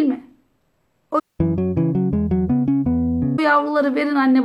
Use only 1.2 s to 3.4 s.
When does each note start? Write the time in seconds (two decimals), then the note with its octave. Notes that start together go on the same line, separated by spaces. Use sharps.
1.40 F#2 E3
1.58 F#3
1.76 C#3 E3
1.95 F#3
2.13 E2 G#3
2.31 F#3
2.49 C#3 B3
2.68 C#4
2.86 E2 B3
3.22 C#3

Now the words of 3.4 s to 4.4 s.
yavruları verin anne